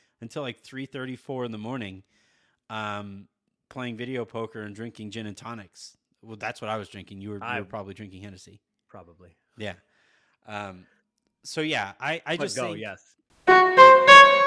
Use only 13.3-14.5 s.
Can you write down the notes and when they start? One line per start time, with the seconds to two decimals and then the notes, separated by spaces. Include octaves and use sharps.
13.48 F#4
13.78 C5
14.08 C#5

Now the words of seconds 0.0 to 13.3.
until like three thirty four in the morning, um, playing video poker and drinking gin and tonics. Well, that's what I was drinking. You were, you were probably drinking Hennessy. probably. Yeah. Um. So yeah, I I But just go, think, yes.